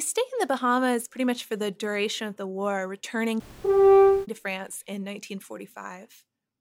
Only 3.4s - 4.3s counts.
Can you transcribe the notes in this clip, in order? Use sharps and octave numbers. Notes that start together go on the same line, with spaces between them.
G4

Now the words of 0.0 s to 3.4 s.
stay in the Bahamas pretty much for the duration of the war, returning